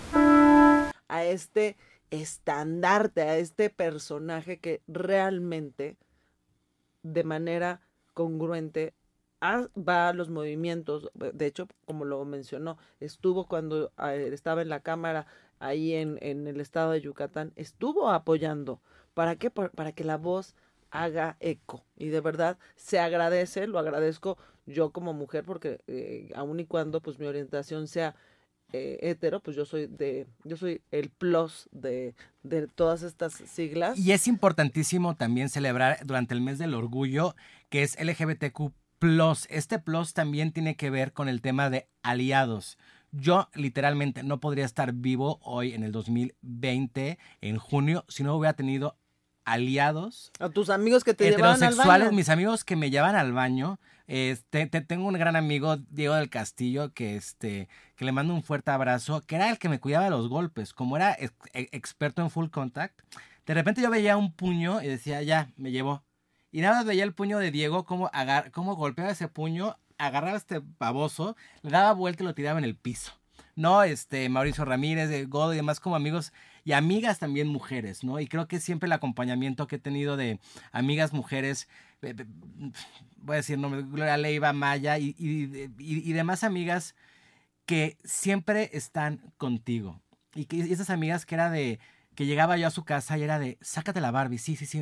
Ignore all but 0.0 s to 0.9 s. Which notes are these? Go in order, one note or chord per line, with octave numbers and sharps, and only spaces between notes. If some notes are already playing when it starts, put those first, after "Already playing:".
D4 E4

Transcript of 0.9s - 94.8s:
a este estandarte, a este personaje que realmente de manera congruente va a los movimientos. De hecho, como lo mencionó, estuvo cuando eh, estaba en la Cámara ahí en, en el estado de Yucatán, estuvo apoyando. ¿Para qué? Para que la voz haga eco. Y de verdad se agradece, lo agradezco yo como mujer, porque eh, aun y cuando pues mi orientación sea eh, hetero, pues yo soy de, yo soy el plus de, de todas estas siglas. Y es importantísimo también celebrar durante el mes del orgullo que es LGBTQ. Este plus también tiene que ver con el tema de aliados. Yo literalmente no podría estar vivo hoy en el 2020, en junio, si no hubiera tenido aliados A tus amigos que te llevaban al heterosexuales, baño. mis amigos que me llevan al baño. Este, te, tengo un gran amigo, Diego del Castillo, que este, que le mando un fuerte abrazo, que era el que me cuidaba de los golpes, como era ex- e- experto en full contact. De repente yo veía un puño y decía, ya, me llevó. Y nada más veía el puño de Diego, cómo, agar cómo golpeaba ese puño, agarraba este baboso, le daba vuelta y lo tiraba en el piso. No, este, Mauricio Ramírez, de Godo y demás como amigos y amigas también mujeres, ¿no? Y creo que siempre el acompañamiento que he tenido de amigas mujeres, eh, eh, voy a decir nombre, Gloria Leiva, Maya y, y- y- y demás amigas que siempre están contigo. Y que y esas amigas que era de que llegaba yo a su casa y era de, sácate la Barbie, sí, sí, sí,